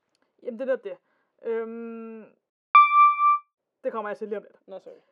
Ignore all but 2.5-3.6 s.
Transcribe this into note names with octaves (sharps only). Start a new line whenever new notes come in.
D6